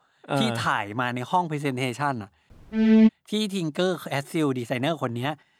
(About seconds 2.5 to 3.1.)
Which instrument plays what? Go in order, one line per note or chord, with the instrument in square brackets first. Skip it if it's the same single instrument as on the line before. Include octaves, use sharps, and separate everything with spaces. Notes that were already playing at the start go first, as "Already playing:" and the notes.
[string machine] A3